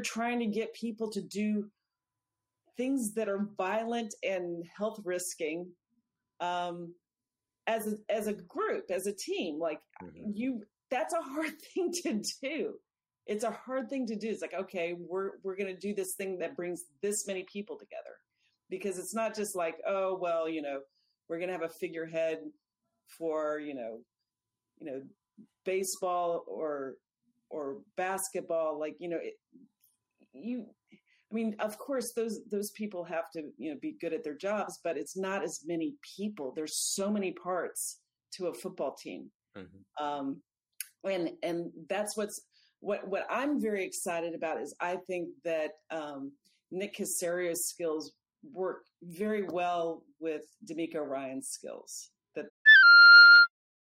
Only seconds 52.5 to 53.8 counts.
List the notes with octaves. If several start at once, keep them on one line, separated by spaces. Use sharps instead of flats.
A6
G6
F6